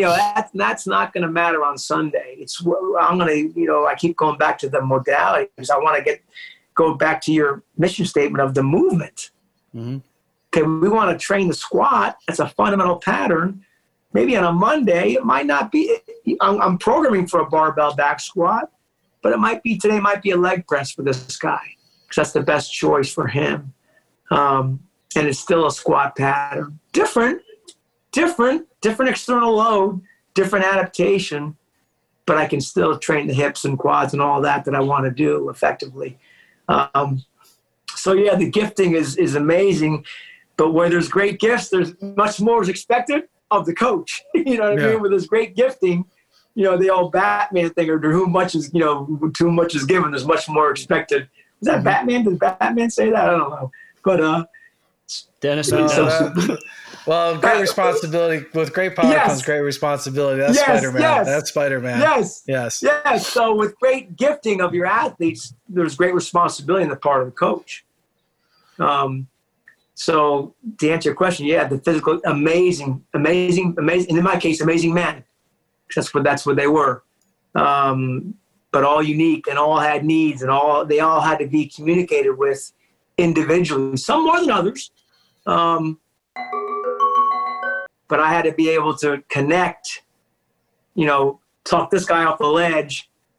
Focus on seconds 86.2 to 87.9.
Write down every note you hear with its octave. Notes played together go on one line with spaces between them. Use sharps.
F#5
G#4
G#4
B4
C#6
C#6
F#5
F#5
C#5